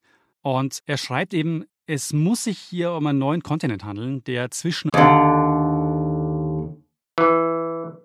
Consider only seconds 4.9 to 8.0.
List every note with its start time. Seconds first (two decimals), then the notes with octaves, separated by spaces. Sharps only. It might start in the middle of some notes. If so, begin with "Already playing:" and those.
4.94 D#2 D3
7.18 E3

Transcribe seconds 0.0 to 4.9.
Und er schreibt eben, es muss sich hier um einen neuen Kontinent handeln, der zwischen